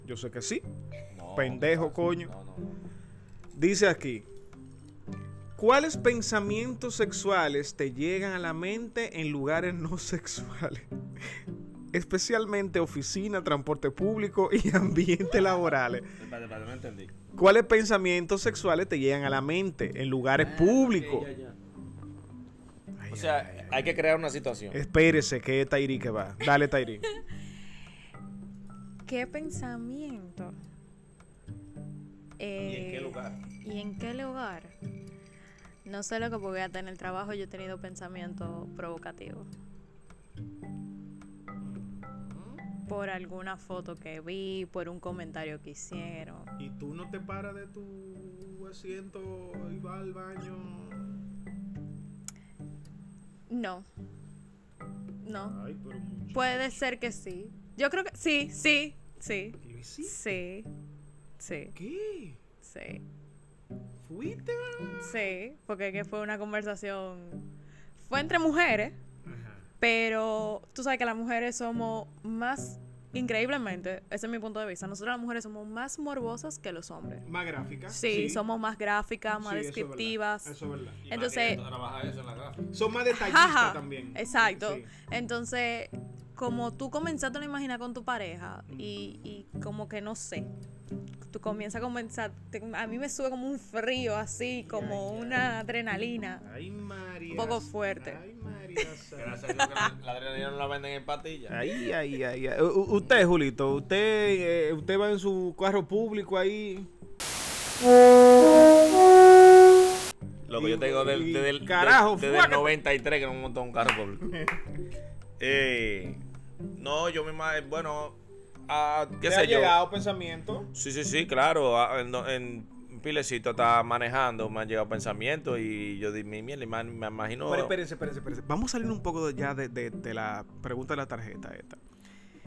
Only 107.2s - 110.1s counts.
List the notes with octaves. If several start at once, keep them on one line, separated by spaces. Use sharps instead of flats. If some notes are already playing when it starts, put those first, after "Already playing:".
B3
D#4
F#4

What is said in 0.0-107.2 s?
Yo sé que sí. No, Pendejo, coño. No, no, no. Dice aquí. ¿Cuáles pensamientos sexuales te llegan a la mente en lugares no sexuales? Especialmente oficina, transporte público y ambientes laborales. ¿Cuáles pensamientos sexuales te llegan a la mente en lugares públicos? Ya. Ay, O sea, hay que crear una situación. espérese que es Tairi que va. Dale, Tairi. ¿Qué pensamiento? ¿Y en qué Eh, lugar? ¿Y en qué lugar? No sé lo que porque hasta en el trabajo yo he tenido pensamientos provocativos. Por alguna foto que vi, por un comentario que hicieron. ¿Y tú no te paras de tu asiento y vas al baño? No. No. Ay, pero. Puede ser que sí. Yo creo que sí, sí, sí. ¿Lo hiciste? Sí. Sí, ¿Qué? sí. ¿Fuiste? Sí, porque que fue una conversación. Fue entre mujeres. Pero tú sabes que las mujeres somos más. Increíblemente, ese es mi punto de vista. Nosotras las mujeres somos más morbosas que los hombres. ¿Más gráfica? Sí, somos más gráficas, más Sí, eso es verdad. descriptivas. Eso es verdad. Entonces, eso en la. Son más detallistas Jaja, también. Exacto. Sí. Entonces, como tú comenzaste a lo imaginar con tu pareja y, y como que no sé, tú comienzas a comenzar, te- a mí me sube como un frío así, como una adrenalina. Ay, María. Un poco fuerte. Ay, María. Gracias a Dios que la, la adrenalina no la venden en pastillas. Ay, ay, ay. U- Usted, Julito, usted, eh, usted va en su carro público ahí.